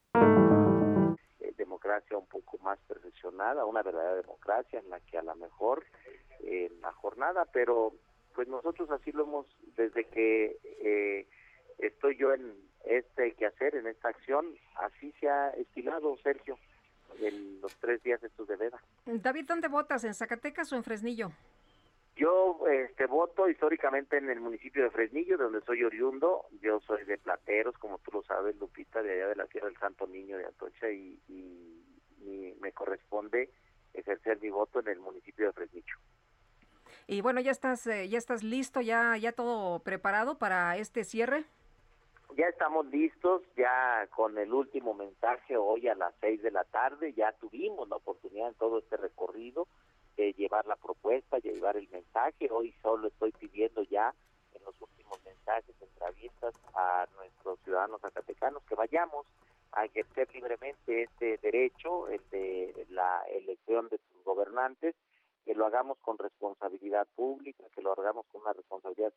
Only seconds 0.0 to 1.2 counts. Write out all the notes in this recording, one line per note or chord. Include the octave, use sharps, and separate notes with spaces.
A#3
G#2 A3
E3 G3
G#2
E3 G3
G#2
E3 G3